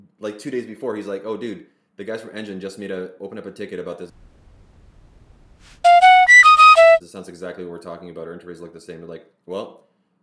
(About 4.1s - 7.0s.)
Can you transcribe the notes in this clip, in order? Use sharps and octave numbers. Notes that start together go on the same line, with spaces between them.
F5
F#5
B6
D#6
D#6
E5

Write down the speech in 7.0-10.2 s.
It sounds exactly what we're talking about. Our interface look the same. We're like, well,